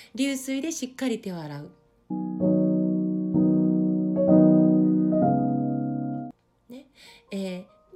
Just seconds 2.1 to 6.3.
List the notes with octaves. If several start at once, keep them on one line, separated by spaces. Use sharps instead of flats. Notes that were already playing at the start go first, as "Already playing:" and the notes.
Already playing: D#3 F#3 B3 D#4 G#5
D#3 F#3 B3 D#4 C#5
D#3 F#3 B3 D#4
C#5
D#3 F#3 B3 D#4 D#5
D#5
C#3 G#3 B3 D#4 F5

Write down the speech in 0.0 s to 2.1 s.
流水でしっかり手を洗う。